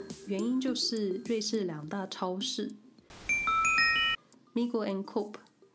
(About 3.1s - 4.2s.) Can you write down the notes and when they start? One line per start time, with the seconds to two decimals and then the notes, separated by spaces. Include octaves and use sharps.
3.29 D7
3.47 E6
3.65 D#7
3.78 A#6
3.96 F#7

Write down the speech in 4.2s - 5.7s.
Migros and Coop，